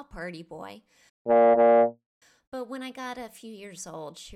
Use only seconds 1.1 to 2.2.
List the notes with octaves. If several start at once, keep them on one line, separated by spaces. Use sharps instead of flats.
A#2
A#2